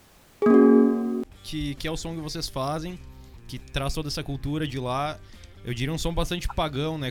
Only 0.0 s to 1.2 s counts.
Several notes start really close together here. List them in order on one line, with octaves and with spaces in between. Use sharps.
G#4 A#3 C#4 F#4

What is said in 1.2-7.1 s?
Que, que é o som que vocês fazem, que traz toda essa cultura de lá. Eu diria um som bastante pagão, né?